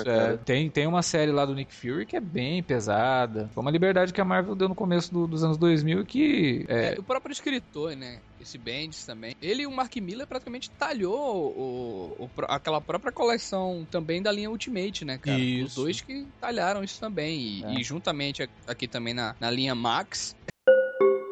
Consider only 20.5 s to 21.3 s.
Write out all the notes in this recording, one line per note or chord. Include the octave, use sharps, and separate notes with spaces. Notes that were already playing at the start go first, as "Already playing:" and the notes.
C5
G4